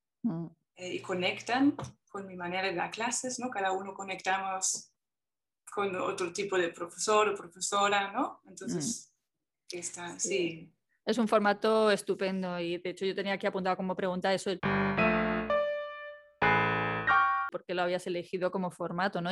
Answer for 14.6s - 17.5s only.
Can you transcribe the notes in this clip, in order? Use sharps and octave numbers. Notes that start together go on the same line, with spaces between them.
G1 G3
A#1 F3 A3 E5 D#7
D5
A1 G#4 G#5 B5 F#6 C7
G5 C#6 D6 F6 G6 A#6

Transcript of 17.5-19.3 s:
por qué lo habías elegido como formato, ¿no?